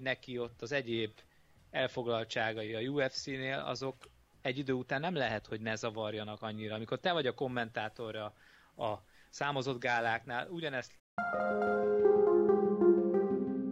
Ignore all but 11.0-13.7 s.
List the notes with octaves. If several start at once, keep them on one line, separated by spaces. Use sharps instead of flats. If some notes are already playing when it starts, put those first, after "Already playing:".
G#3 F5
C5 D#5
F5
G#4
F5
C5
G#4
G#4
G4
G#3
F4
G#4
G3 G4
G3
G3 F4
C5
G3 G4
C4
C4